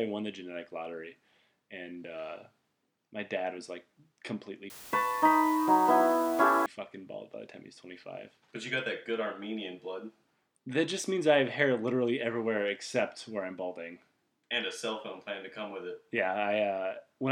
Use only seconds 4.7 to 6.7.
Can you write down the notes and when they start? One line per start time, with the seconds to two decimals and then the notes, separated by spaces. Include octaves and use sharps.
4.93 B4 A5 C#6
5.22 D#4 B5
5.67 F#3 D#4
5.88 B3 E4
6.39 C#4 E4 G4 A4